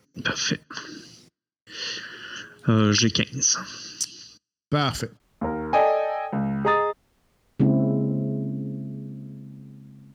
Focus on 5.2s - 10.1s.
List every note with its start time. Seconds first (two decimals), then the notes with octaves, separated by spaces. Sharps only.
5.41 D#2 A#4
5.73 A4 D5 D#5 G5 G#5
6.32 C#2
6.65 G#4 D#5 A#5 D#6 A6
7.60 C#3 G#3 A#3 C4 E4